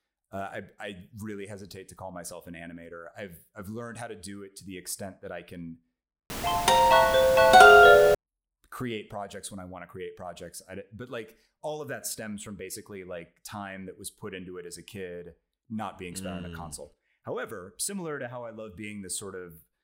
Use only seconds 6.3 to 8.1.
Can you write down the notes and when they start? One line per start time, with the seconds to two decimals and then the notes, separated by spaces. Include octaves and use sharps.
6.44 F5 A5 C6
6.68 C5 A#5
6.91 E5 A5 C#6 F#6
7.14 C5
7.37 E5 A5 C#6 F#6
7.53 F#5
7.60 G#4 F5
7.83 B4 D5